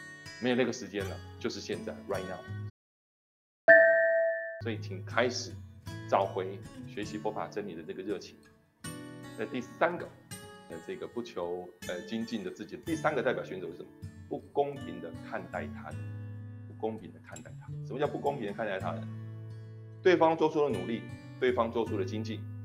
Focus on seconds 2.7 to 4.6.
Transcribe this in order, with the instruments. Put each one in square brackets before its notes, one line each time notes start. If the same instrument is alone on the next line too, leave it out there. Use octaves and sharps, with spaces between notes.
[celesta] E5 G6 A6 A#6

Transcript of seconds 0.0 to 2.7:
没有那个时间了，就是现在，right now。